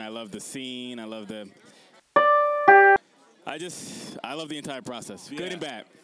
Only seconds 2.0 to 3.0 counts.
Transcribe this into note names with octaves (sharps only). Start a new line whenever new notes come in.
D5
G4